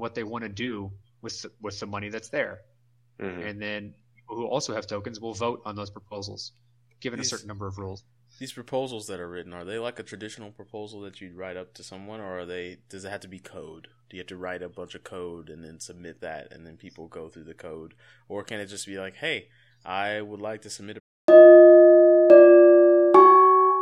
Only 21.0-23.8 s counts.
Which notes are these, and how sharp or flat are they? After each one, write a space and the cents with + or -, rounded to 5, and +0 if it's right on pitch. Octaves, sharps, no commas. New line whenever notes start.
F4 +0 D#5 +0
F4 +0 D5 +0
F#4 +35 G#5 +0 C#6 +0